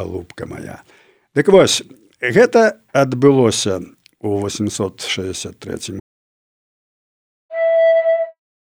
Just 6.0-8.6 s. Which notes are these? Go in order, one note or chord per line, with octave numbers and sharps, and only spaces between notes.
E5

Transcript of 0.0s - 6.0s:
галубка моя. Дык вось гэта адбылося у 863